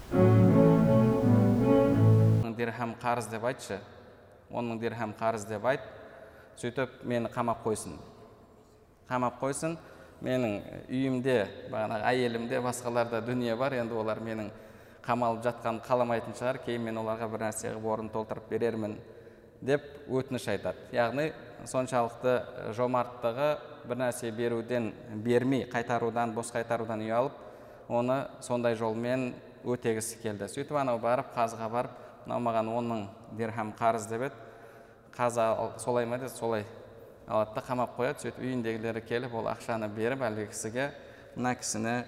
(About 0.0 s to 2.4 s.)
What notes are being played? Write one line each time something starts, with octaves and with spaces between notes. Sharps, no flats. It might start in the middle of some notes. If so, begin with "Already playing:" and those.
A2 F#3 C#4
E3 A3 C#4
B2 A3 C#4
A2 G3 B3
B2 A3 C#4
A2 E3 A3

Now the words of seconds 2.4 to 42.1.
мың дирхам қарыз деп айтшы. Он мың дирхам қарыз деп айт сөйтіп мені қамап қойсын. Қамап қойсын менің үйімде бағанағы әйелімде басқаларда дүние бар енді олар менің қамалып жатқанын қаламайтын шығар кейін мен оларға бір нәрсе қылып орын толтырып берермін. Деп өтініш айтады. Яғни соншалықты жомарттығы бір нәрсе беруден бермей қайтарудан бос қайтарудан ұялып оны сондай жолмен өтегісі келді. Сөйтіп анау барып қазыға барып мынау маған он мың дирхам қарыз деп еді. Қазы солай ма деді? Солай алады да қамап қояды. Сөйтіп үйіндегілері келіп ол ақшаны беріп әлгі кісіге мына кісіні